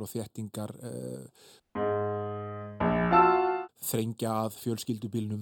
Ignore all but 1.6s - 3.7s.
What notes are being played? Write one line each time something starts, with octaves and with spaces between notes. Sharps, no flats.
G#2
A#1
F4 F#4 A5 E6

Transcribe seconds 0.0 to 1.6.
og þéttingar uh,